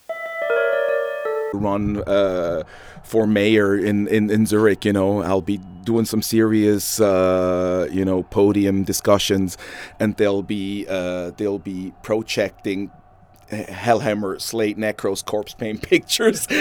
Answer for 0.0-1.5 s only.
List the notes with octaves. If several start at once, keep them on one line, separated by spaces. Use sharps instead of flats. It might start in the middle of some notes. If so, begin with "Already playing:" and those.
E5
E5
D5
A#4
C#5
D5
D5
A4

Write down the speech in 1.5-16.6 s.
run uh, for mayor in, in, in Zurich, you know, I'll be doing some serious uh, you know podium discussions, and they'll be uh, they'll be projecting. Hellhammer, Slayed, Necros, corpse paint pictures